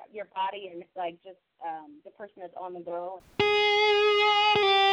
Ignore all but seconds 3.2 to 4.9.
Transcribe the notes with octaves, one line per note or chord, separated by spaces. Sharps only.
G#4
G#4
G4